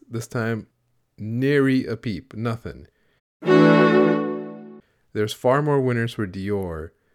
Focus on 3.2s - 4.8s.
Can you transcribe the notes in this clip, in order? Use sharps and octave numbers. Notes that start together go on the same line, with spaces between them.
E3 A3 D4 F#4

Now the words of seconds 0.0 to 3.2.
This time, nary a peep, nothing.